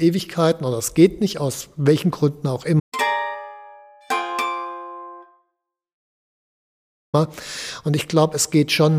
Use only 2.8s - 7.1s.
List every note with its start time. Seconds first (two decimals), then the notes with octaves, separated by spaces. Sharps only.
2.94 C6
2.99 G#4 D5 A#5
4.10 F4 G#4 C5 G5
4.39 D6